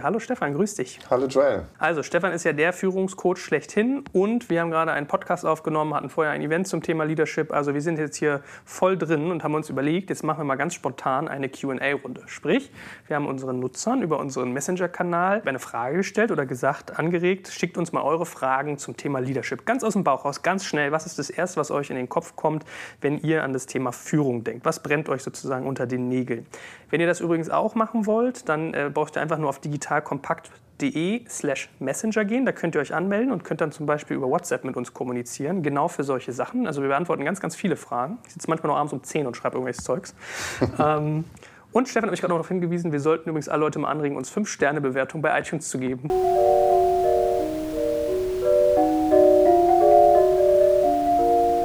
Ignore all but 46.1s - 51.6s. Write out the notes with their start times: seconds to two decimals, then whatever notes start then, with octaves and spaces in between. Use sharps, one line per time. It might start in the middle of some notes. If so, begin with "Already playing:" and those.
Already playing: F#4 F#5
46.23 F5
46.35 A#4 D5
46.46 F#5
46.61 F#5
46.69 F#4 F5
47.03 A#4 D5 D#5
47.39 D#4
47.73 A#4 D5
48.08 F#4
48.42 B4 D5
48.77 D#4 F#5
49.11 F#4 D5 D#5
49.45 F4 F5
49.69 F#5
49.80 G#4 D5
49.91 F5
50.15 F#4 D#5
50.38 D5
50.49 D5
50.60 D#5
50.83 D4 F5
51.06 F5
51.18 F4 A#4
51.29 F5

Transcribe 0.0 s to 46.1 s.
Hallo Stefan, grüß dich. Hallo Joel. Also Stefan ist ja der Führungscoach schlechthin und wir haben gerade einen Podcast aufgenommen, hatten vorher ein Event zum Thema Leadership. Also wir sind jetzt hier voll drin und haben uns überlegt, jetzt machen wir mal ganz spontan eine Q&A-Runde. Sprich, wir haben unseren Nutzern über unseren Messenger-Kanal eine Frage gestellt oder gesagt, angeregt, schickt uns mal eure Fragen zum Thema Leadership. Ganz aus dem Bauch raus, ganz schnell. Was ist das Erste, was euch in den Kopf kommt, wenn ihr an das Thema Führung denkt? Was brennt euch sozusagen unter den Nägeln? Wenn ihr das übrigens auch machen wollt, dann äh, braucht ihr einfach nur auf digitalkompakt.de slash messenger gehen. Da könnt ihr euch anmelden und könnt dann zum Beispiel über WhatsApp mit uns kommunizieren, genau für solche Sachen. Also wir beantworten ganz, ganz viele Fragen. Ich sitze manchmal noch abends um 10 und schreibe irgendwelches Zeugs. ähm, und Stefan hat mich gerade noch darauf hingewiesen, wir sollten übrigens alle Leute mal anregen, uns 5-Sterne-Bewertung bei iTunes zu geben.